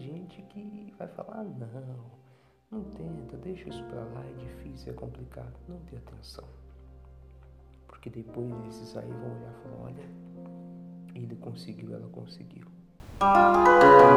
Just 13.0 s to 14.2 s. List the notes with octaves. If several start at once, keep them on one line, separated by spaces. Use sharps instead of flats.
G3
F4
G#4
B4
C#3
B2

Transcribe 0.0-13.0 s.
gente que vai falar, não, não tenta, deixa isso para lá, é difícil, é complicado. Não dê atenção. Porque depois esses aí vão olhar e falar, olha, ele conseguiu, ela conseguiu.